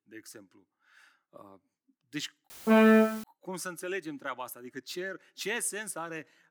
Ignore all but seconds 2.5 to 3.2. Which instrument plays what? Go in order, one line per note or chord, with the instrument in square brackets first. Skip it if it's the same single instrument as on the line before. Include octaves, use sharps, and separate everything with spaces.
[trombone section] A3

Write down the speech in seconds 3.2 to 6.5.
cum să înțelegem treaba asta? Adică ce, ce sens are,